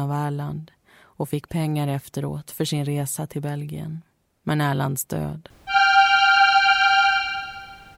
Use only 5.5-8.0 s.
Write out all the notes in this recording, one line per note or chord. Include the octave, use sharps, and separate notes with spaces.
G5 F6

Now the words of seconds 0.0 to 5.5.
av Erland och fick pengar efteråt för sin resa till Belgien. Men Erlands död